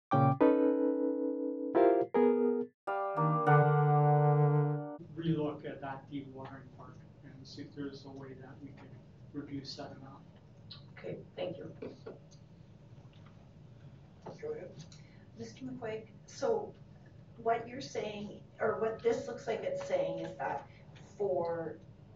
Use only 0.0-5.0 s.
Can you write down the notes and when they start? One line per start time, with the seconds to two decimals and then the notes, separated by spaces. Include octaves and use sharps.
0.11 A#2 C#3 C#4 G5 D6
0.41 C#4 D#4 A4 B4
1.75 E4 F4 G4 A#4 C5 F5
2.14 B3 G#4 A#4
2.87 G3 F5
3.16 D#3 A#3 D4
3.46 D3 D4 A#4 F#5
3.63 D3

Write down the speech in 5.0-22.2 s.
relook at that dewatering part and see if there's a way that we could reduce that amount. Okay, thank you. Go ahead. Mr. McQuaig, so what you're saying, or what this looks like it's saying is that for,